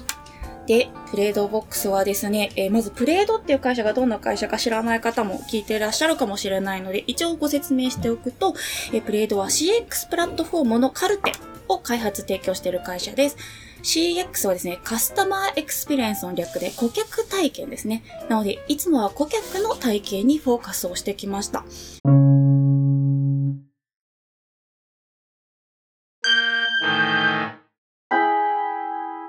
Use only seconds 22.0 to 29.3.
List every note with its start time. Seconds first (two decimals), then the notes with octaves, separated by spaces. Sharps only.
22.05 C#3 C#4
26.24 A#3 G6
26.81 A2 D#3 E3
28.11 E4 G#4 G5 B5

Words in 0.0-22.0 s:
で、プレイドボックスはですね、えーまずプレイドっていう会社がどんな会社か知らない方も聞いていらっしゃるかもしれないので、一応ご説明しておくと、えープレイドは CX プラットフォームの KARTE を開発提供している会社です。CX はですね、 customer experience の略で顧客体験ですね。なので、いつもは顧客の体験にフォーカスをしてきました。